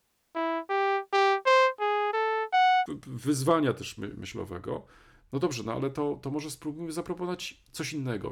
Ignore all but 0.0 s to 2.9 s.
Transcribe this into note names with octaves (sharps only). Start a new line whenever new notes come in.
E4
G4
G4
C5
G#4
A4
F#5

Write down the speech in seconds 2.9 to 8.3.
wyzwania też myślowego. No dobrze, no ale to, to może spróbujmy zaproponować coś innego.